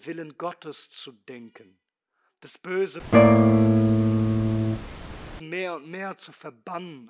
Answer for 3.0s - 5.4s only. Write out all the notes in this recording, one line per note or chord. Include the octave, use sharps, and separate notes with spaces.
A2 A#3 D5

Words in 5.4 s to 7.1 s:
mehr und mehr zu verbannen